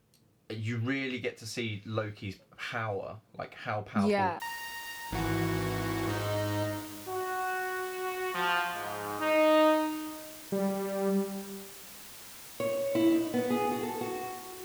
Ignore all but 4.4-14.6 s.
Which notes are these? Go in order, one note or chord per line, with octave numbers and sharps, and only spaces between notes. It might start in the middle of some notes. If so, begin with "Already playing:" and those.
A#5
G#1 E3 F#4
G#2 D#4
F#4
F3
G#2
D#4
G3
C#5
E4
D#4
B3
G#4
F#4
A4
F#4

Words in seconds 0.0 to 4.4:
you really get to see Loki's power, like how powerful Yeah.